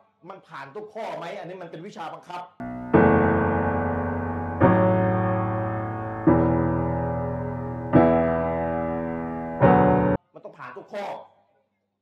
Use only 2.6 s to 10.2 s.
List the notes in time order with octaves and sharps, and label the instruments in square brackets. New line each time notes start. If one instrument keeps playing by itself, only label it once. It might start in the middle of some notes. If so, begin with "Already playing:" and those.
Already playing: [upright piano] B1
F#1 E2 E3 A3
A1 A2 F#3
E1 E2 E3
E2 E3 B3 E4
E1 D2 D3 F#3 B3